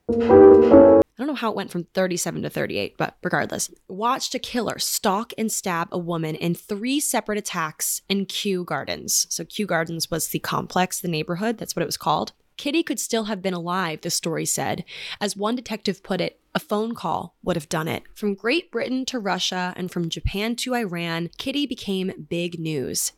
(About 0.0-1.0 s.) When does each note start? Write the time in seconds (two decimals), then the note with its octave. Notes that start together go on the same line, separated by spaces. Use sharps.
0.09 A#3
0.29 D#4 G4 B4
0.50 A#3
0.71 C#4 E4 A4 C#5